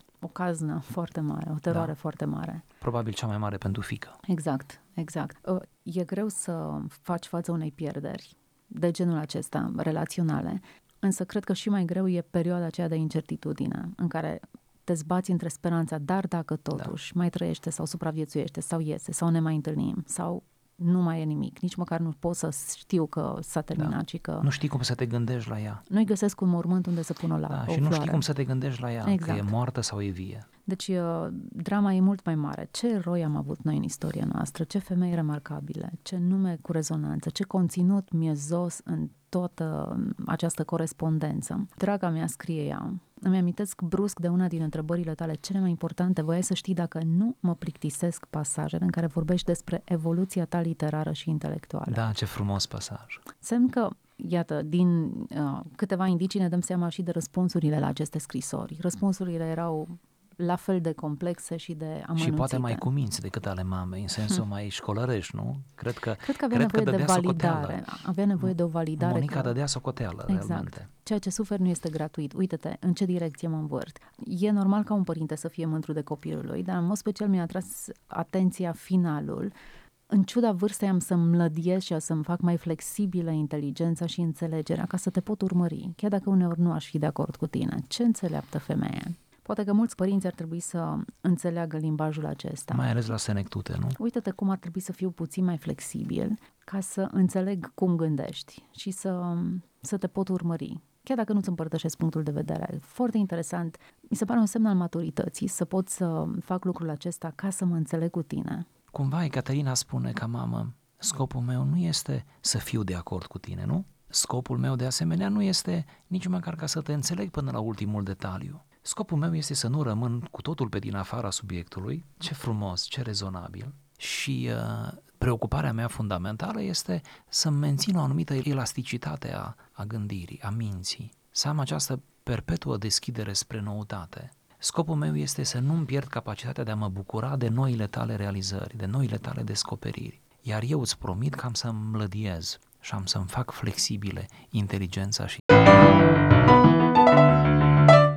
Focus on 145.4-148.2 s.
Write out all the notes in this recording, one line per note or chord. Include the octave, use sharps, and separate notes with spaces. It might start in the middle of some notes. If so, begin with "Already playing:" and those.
A1 B4
G2 D5
E3
G1
G1
B1
B3 B5
E3
B3
B3 A5
E5
D3
E5
D2
D2
D3
D2
E5
D5